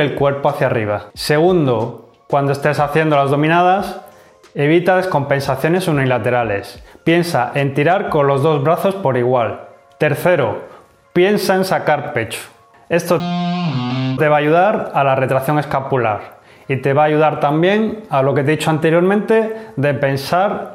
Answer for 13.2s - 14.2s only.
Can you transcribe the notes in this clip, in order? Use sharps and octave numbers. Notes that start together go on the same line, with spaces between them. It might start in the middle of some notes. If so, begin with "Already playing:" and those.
Already playing: F3
B2
C3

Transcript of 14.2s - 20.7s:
te va a ayudar a la retracción escapular y te va a ayudar también a lo que te he dicho anteriormente de pensar